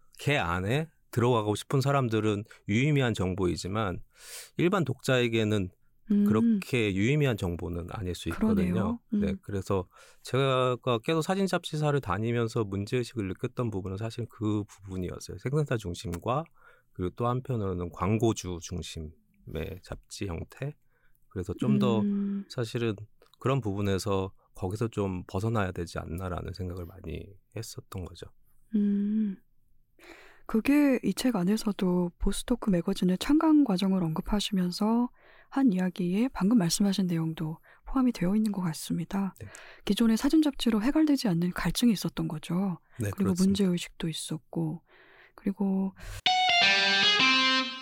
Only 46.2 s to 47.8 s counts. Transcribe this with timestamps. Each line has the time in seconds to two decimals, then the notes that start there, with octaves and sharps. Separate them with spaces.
46.27 F#5
46.50 F5
46.61 G3
47.03 G#4
47.20 C4